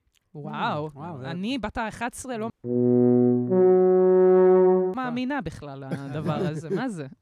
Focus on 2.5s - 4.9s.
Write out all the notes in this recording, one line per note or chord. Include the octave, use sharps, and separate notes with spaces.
B2
F#3